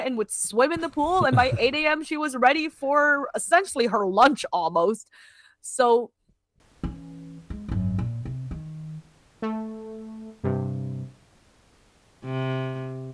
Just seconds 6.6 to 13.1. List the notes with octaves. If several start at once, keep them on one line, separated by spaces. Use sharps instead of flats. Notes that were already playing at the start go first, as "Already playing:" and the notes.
E3 C#4
G#3
G#1 F#2
A#2
C3
D#3
A3
G2 C3
C3